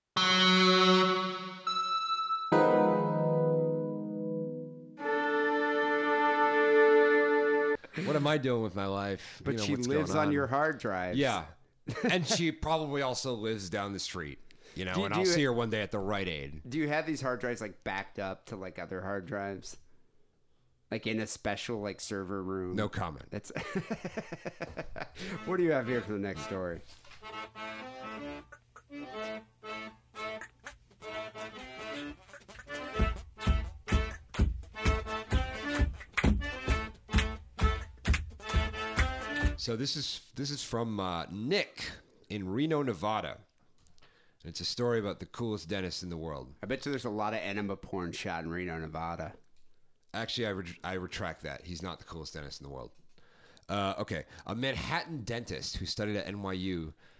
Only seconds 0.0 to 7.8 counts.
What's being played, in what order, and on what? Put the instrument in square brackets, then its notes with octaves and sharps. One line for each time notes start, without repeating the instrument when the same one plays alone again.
[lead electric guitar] F#3
[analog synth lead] E6
[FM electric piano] D#3 F3 G#3 B3 D#4 B4
[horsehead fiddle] D4 A4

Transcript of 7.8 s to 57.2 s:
what am I doing with my life? but You know, she lives on your hard drive. Yeah. and she probably also lives down the street. You know, Do and do I'll you- see her one day at the Rite Aid. Do you have these hard drives like backed up to like other hard drives? Like in a special like server room? No comment. That's What do you have here for the next story? So this is this is from uh, Nick in Reno, Nevada. It's a story about the coolest dentist in the world. I bet you there's a lot of enema porn shot in Reno, Nevada. Actually, I, re- I retract that. He's not the coolest dentist in the world. Uh, okay, a Manhattan dentist who studied at NYU.